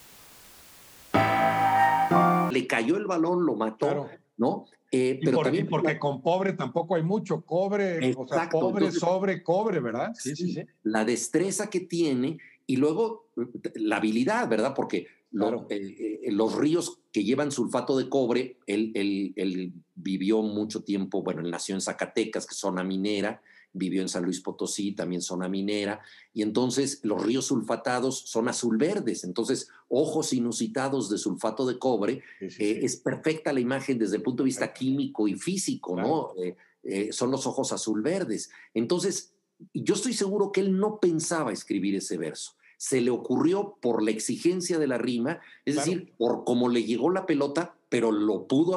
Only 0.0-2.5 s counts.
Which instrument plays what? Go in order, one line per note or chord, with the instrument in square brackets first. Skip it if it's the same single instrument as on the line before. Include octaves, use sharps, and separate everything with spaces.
[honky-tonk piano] A1 E5 [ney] G5
[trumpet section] A#5
[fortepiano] F3 D#4 C#6 [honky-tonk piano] F5 [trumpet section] F#5 D6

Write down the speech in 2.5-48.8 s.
le cayó el balón, lo mató, ¿no? Eh, pero también porque con pobre tampoco hay mucho, cobre, o sea, cobre sobre cobre, ¿verdad? Sí, sí, sí. La destreza que tiene y luego la habilidad, ¿verdad? Porque eh, eh, los ríos que llevan sulfato de cobre, él, él, vivió mucho tiempo, bueno, él nació en Zacatecas, que es zona minera, vivió en San Luis Potosí, también zona minera, y entonces los ríos sulfatados son azul verdes, entonces ojos inusitados de sulfato de cobre, eh, es perfecta la imagen desde el punto de vista químico y físico, ¿no? son los ojos azul verdes. Entonces, yo estoy seguro que él no pensaba escribir ese verso se le ocurrió por la exigencia de la rima, es decir, por cómo le llegó la pelota, pero lo pudo